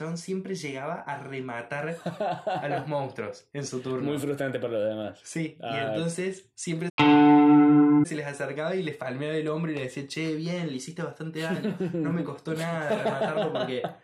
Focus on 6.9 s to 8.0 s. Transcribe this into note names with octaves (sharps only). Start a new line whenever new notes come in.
D3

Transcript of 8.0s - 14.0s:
se les acercaba y les palmeaba el hombro y le decía, che, bien, le hiciste bastante daño, no me costó nada rematarlo porque